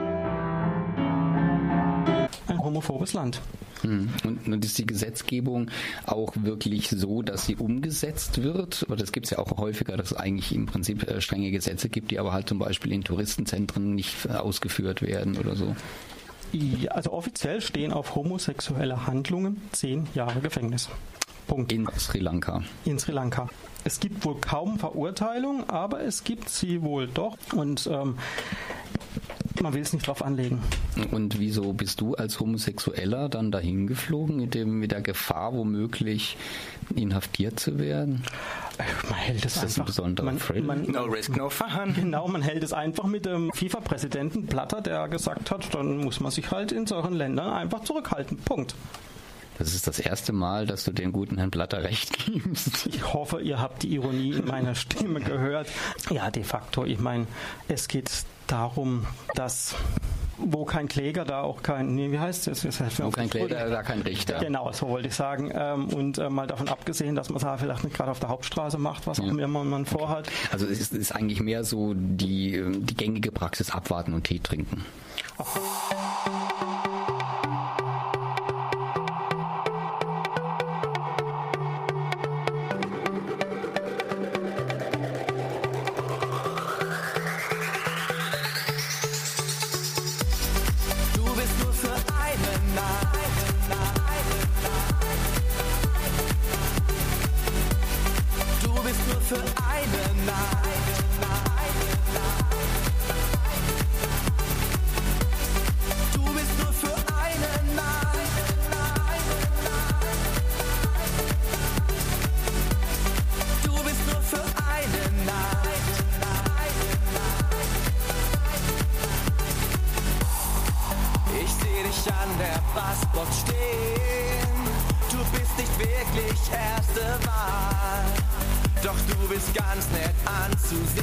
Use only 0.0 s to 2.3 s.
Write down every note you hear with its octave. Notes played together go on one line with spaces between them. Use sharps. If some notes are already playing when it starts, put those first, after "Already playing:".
Already playing: F2 G3 E4
C2 C3 E3 G3
G#2 F3
E2 C#3 E3 C#4
C#2 C#3 F3
E2 C#3 F3
C#3 G3 E4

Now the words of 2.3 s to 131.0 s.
ein homophobes Land. Hm. Und, und ist die Gesetzgebung auch wirklich so, dass sie umgesetzt wird? Oder es gibt es ja auch häufiger, dass es eigentlich im Prinzip äh, strenge Gesetze gibt, die aber halt zum Beispiel in Touristenzentren nicht äh, ausgeführt werden oder so. Also offiziell stehen auf homosexuelle Handlungen zehn Jahre Gefängnis. Punkt. In Sri Lanka. In Sri Lanka. Es gibt wohl kaum Verurteilung, aber es gibt sie wohl doch. Und ähm, man will es nicht drauf anlegen. Und wieso bist du als Homosexueller dann dahin geflogen mit, dem, mit der Gefahr, womöglich inhaftiert zu werden? Man hält es ist das ein einfach. besonderer man, Thrill? man, No risk, no fun. Genau, man hält es einfach mit dem FIFA-Präsidenten Blatter, der gesagt hat, dann muss man sich halt in solchen Ländern einfach zurückhalten. Punkt. Das ist das erste Mal, dass du den guten Herrn Blatter recht gibst. Ich hoffe, ihr habt die Ironie in meiner Stimme gehört. Ja, de facto, ich meine, es geht darum, dass wo kein Kläger, da auch kein, nee, wie heißt es? Wo kein Kläger, da kein Richter. Genau, so wollte ich sagen. Ähm, Und äh, mal davon abgesehen, dass man es vielleicht nicht gerade auf der Hauptstraße macht, was auch immer man vorhat. Also es ist, eigentlich mehr so die, die gängige Praxis abwarten und Tee trinken. Du bist ganz nett anzusehen.